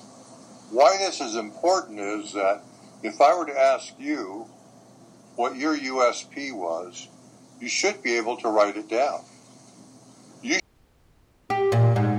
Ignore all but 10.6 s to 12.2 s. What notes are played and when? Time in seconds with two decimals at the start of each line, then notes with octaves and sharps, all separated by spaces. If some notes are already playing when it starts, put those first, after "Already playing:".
11.50 G4
11.72 A#2
11.96 G#2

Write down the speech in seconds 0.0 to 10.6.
Why this is important is that if I were to ask you what your USP was, you should be able to write it down. You